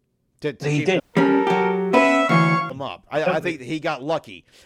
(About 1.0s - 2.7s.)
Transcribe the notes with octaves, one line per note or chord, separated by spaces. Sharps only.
G3 C#4 A4 A#4
F#3 G4
B3 C#4 B4 E5
D2 E3 C#5 F5 C#6